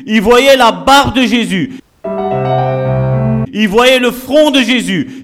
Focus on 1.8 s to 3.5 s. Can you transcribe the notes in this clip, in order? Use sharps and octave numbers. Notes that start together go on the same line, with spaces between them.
G3 E5
F#5
C3 E5
F#5
C4 G5
C2
A3